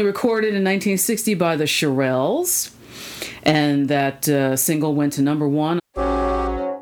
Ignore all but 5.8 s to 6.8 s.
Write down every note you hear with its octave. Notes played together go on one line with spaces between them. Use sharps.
A1 G#2 F#3 C#4 G4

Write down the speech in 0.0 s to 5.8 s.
recorded in 1960 by the Shirelles, and that uh, single went to number one